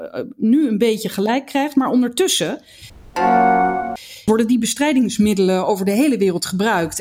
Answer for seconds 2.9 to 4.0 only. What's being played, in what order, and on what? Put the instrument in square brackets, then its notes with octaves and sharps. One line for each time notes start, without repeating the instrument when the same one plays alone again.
[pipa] F3 [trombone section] F#3 C#4 F#4 [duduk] A#3 [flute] F#5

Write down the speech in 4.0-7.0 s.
worden die bestrijdingsmiddelen over de hele wereld gebruikt.